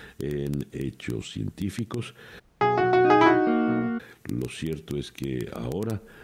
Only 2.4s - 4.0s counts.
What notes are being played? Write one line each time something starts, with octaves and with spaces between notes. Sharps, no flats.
B1 G#4
F#4
B1
F#4
D#4
G#4
E4
D#4 F#4
A#3
B1